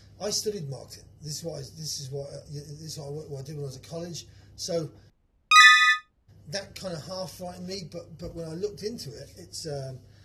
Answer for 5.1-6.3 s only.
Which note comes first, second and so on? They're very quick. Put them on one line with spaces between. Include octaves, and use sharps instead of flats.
D#6 B6 A6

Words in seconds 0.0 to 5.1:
I studied marketing. This is what I, this is what uh, this is what I, what I did when I was at college. So